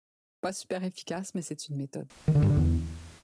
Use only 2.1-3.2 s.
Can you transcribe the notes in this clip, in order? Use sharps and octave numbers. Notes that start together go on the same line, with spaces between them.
D#3
D3
G2
D3
E2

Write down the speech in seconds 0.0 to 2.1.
pas super efficace, mais c'est une méthode.